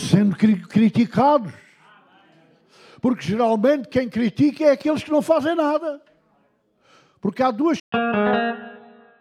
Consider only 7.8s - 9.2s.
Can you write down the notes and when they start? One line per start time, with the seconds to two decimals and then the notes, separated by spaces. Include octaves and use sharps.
7.94 A#3
8.14 G#3
8.26 B3
8.33 A#3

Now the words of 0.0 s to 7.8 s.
sendo cri criticados. Porque geralmente quem critica é aqueles que não fazem nada. Porque há duas